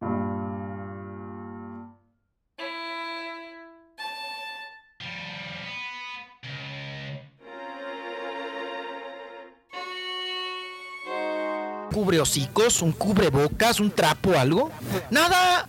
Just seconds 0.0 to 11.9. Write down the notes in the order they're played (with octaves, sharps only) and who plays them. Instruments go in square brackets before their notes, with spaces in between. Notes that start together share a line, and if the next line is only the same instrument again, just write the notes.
[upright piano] G2 A#2
[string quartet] E4
A5
[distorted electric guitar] F3 G3
B3
C#2
[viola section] C4 C#4 F4 A#4 A#5
[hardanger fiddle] F#4 [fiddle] C#6
[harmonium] G#3 D#4 F#4 [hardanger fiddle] C5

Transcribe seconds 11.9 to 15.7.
cubre hocicos, un cubre bocas, un trapo, algo. Nada,